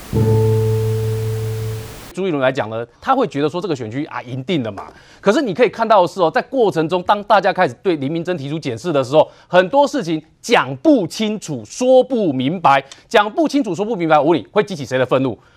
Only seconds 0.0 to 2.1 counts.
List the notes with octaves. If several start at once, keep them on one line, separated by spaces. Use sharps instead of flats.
C#2 A2 A4